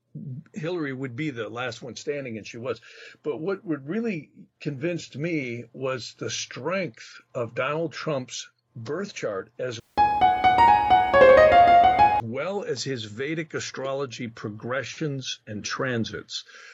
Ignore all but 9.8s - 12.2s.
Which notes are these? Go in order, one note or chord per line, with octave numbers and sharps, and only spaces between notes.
G#5
F#5
F#5
A#5
G#5
F#5
C#5
C5
C#5
D#5
F5
F5
F#5
G#5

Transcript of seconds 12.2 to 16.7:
well as his Vedic astrology progressions and transits.